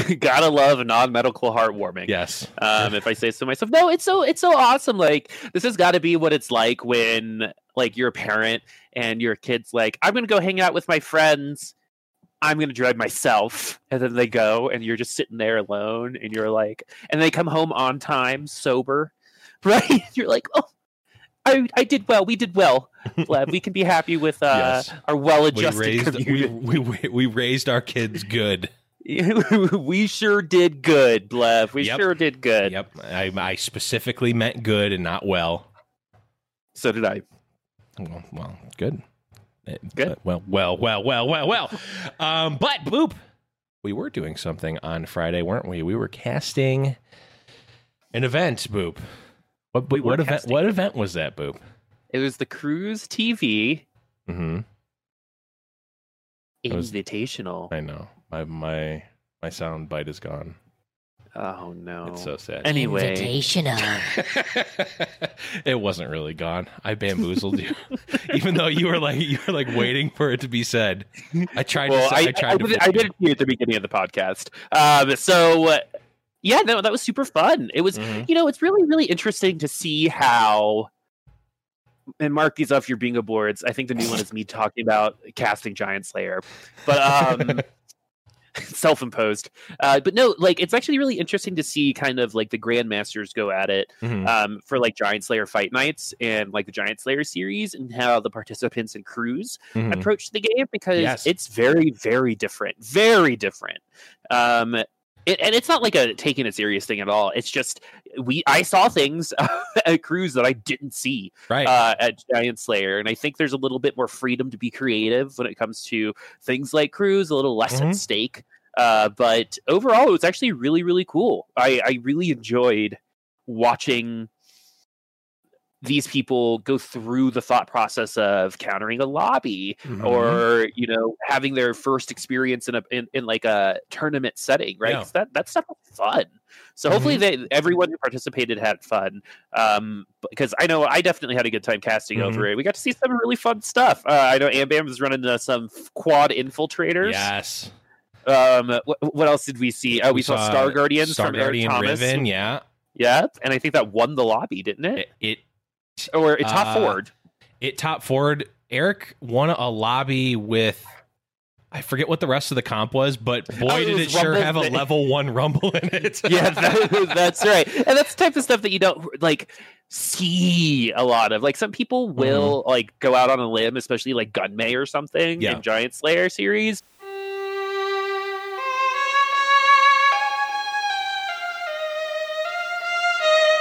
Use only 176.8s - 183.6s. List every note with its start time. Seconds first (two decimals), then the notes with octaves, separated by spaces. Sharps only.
177.03 G4
178.58 C5
178.97 C#5
179.35 C#5
180.12 G#5
180.51 G#5
180.90 G5
181.29 F5
181.67 D#5
182.45 F5
182.84 F5
183.22 D#5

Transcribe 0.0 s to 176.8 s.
Gotta love non-medical heartwarming. Yes, um, if I say so myself. No, it's so it's so awesome. Like this has got to be what it's like when like you're a parent and your kid's like, I'm gonna go hang out with my friends. I'm gonna drive myself, and then they go, and you're just sitting there alone, and you're like, and they come home on time, sober, right? You're like, oh. I, I did well. We did well. Glad we can be happy with uh, Yes. our well-adjusted raised we, community. we, we, we raised our kids good. we sure did good, Blev. We Yep. sure did good. Yep, I, I specifically meant good and not well. So did I. Well, well good. Uh, Good. Well, well, well, well, well, well. Um, but boop, we were doing something on Friday, weren't we? We were casting an event. Boop. What, We what event? What event was that? Boop. It was the Cruise TV Mm-hmm. It was- Invitational. I know. My my my sound bite is gone. Oh no! It's so sad. anyway, invitational. it wasn't really gone. I bamboozled you, even though you were like you were like waiting for it to be said. I tried well, to. I, Say, I, tried I, to. did, I did it to you at the beginning of the podcast. Um, so uh, yeah, no, that was super fun. It was, Mhm. you know, it's really, really interesting to see how. And mark these off your bingo boards. I think the new one is me talking about casting Giant Slayer, but um, self-imposed. Uh, but no, like it's actually really interesting to see kind of like the grandmasters go at it Mhm. um, for like Giant Slayer Fight Nights and like the Giant Slayer series, and how the participants and crews Mhm. approach the game because Yes. it's very, very different. Very different. Um, it, and it's not like a taking it serious thing at all. It's just we I saw things at Cruise that I didn't see Right. uh, at Giant Slayer, and I think there's a little bit more freedom to be creative when it comes to things like Cruise, a little less Mhm. at stake. Uh, but overall, it was actually really, really cool. I, I really enjoyed watching these people go through the thought process of countering a lobby Mhm. or you know having their first experience in a in, in like a tournament setting right Yeah. that that stuff fun so hopefully they everyone who participated had fun um because i know i definitely had a good time casting Mhm. over it we got to see some really fun stuff uh, i know ambam was running uh, some quad infiltrators yes. um what, what else did we see oh we, saw, star guardians Star from Eric Thomas. Riven. Yeah. yep and i think that won the lobby didn't it, It, it or it top uh, forward it top forward. Eric won a lobby with. I forget what the rest of the comp was, but boy, Oh, it did it sure have a level one rumble in it. yeah, that, that's right. And that's the type of stuff that you don't like see a lot of. Like some people will like go out on a limb, especially like Gunmay or something Yeah. in Giant Slayer series.